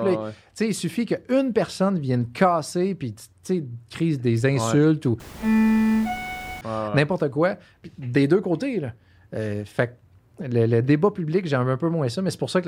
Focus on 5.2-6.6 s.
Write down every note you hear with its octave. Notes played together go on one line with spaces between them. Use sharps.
A3
F#5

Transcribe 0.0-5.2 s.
ouais, Puis là, ouais. tu sais, il suffit qu'une personne vienne casser, puis tu sais, crise des insultes ou